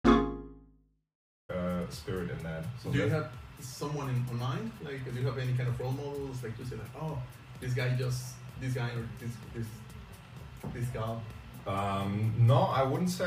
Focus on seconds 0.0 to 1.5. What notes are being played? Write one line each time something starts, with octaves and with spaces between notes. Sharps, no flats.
G#1 A#3 C#4 F4 G#4 C#6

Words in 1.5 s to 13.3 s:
uh, spirit in that. So Do you have someone in, in mind? Like, do you have any kind of role models? Like, you say, like, oh, this guy just, this guy or this, this, this gal. Um, no, I wouldn't say